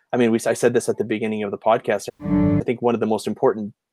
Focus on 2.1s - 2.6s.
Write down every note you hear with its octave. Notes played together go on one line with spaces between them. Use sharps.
G#1 F#2 D3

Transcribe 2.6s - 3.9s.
I think one of the most important